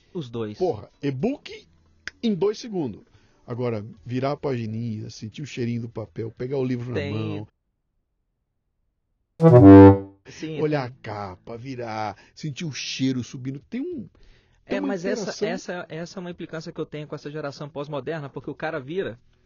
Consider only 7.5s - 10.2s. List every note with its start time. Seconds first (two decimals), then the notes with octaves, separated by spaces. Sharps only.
9.42 E3
9.50 B2
9.58 G2